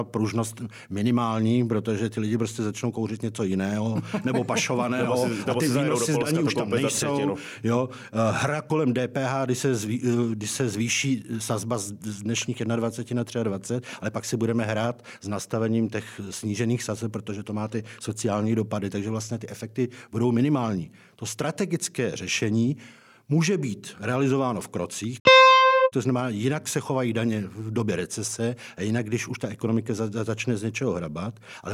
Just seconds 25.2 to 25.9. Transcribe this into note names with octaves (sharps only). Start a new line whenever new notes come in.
C5